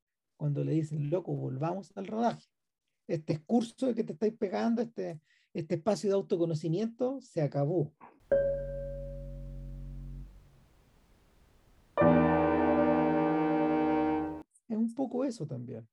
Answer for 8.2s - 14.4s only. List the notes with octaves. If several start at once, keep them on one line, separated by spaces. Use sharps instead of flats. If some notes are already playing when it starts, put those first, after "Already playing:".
F#1 C#5
E2 D#3 D5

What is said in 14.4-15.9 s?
es un poco eso también.